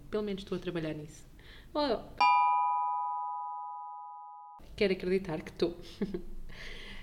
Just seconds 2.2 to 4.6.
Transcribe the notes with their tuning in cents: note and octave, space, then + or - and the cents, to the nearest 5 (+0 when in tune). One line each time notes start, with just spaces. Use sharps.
G#5 +0 B5 +0 D#6 +0